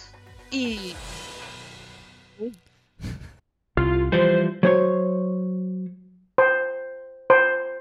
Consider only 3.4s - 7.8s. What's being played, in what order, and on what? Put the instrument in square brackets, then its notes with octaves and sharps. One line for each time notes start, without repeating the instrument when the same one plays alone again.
[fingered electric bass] C2 [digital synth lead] F4
[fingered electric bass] E3 F3 G3 [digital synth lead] C5
[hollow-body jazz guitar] F#3 C5 C#5
[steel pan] C5
C5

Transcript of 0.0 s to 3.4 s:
Y... Uy.